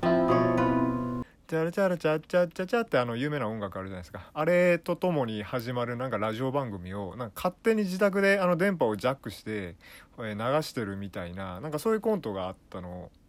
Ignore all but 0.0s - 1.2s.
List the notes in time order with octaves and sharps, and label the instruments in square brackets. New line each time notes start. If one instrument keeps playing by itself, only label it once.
[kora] F3 [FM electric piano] C4 E4
[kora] B2 F3 C#5
F4 B4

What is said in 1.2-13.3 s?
チャラチャラチャチャチャチャってあの有名な音楽あるじゃないですかあれとともに始まるなんかラジオ番組をなんか勝手に自宅であの電波をジャックして流してるみたいななんかそういうコントがあったの